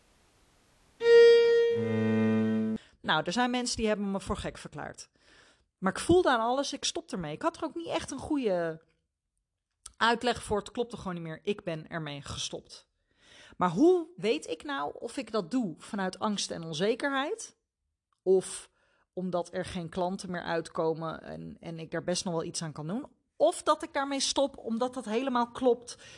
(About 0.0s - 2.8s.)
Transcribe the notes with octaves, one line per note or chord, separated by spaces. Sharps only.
A#4
A2